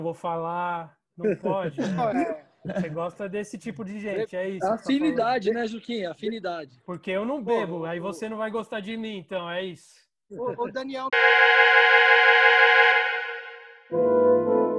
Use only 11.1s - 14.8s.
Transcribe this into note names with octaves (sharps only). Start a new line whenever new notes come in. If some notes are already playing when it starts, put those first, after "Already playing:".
A#4 C5 F#5 G#5
G#2 E3 A#3 F4 B4
A3 C4 D#4 F4 A4 B4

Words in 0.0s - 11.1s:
vou falar. Não pode. Né? Você gosta desse tipo de gente, é isso. Afinidade, tá né, Juquinha? Afinidade. Porque eu não bebo, Pô, aí você não vai gostar de mim, então, é isso. O, o Daniel